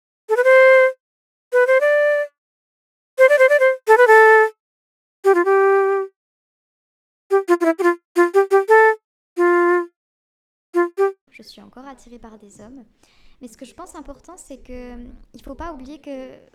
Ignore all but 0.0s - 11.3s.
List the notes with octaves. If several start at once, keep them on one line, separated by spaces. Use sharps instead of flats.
A4
B4
C5
B4
C5
D5
C5
D5
C5
D5
C5
A4
B4
A4
G4
F4
G4
G4
F4
F4
E4
G4
F4
F4
G4
G4
A4
F4
F4
G4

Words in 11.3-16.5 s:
Je suis encore attirée par des hommes. Mais ce que je pense important, c'est que hum, il faut pas oublier que